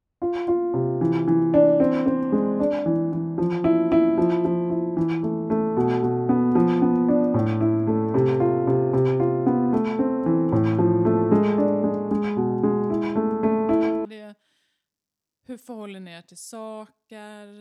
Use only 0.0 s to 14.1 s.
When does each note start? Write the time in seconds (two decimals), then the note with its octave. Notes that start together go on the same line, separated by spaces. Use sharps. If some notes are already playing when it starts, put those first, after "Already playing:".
0.22 F4
0.48 F4
0.74 C3
1.01 E3
1.27 E3
1.54 D4
1.80 C4
2.06 C4
2.32 G#3
2.60 D4
2.86 E3
3.13 E3
3.38 F3
3.64 E4
3.92 E4
4.18 F3
4.45 F3
4.70 E4
4.97 E3
5.23 A3
5.50 A3
5.77 B2
6.03 B2
6.29 B3
6.55 F3
6.82 B3
7.08 D4
7.34 A2
7.61 E4
7.87 A3
8.14 C3
8.40 F4
8.67 C3
8.93 C3
9.20 F4
9.46 B3
9.73 A3
9.99 C4
10.26 E3
10.52 A2
10.78 F3
11.05 A3
11.32 G#3
11.58 D4
11.83 G#3
12.11 G#3
12.37 B2
12.63 G#3
12.90 E4
13.16 A3
13.43 A3
13.69 E4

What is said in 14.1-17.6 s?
det är hur förhåller ni er till saker?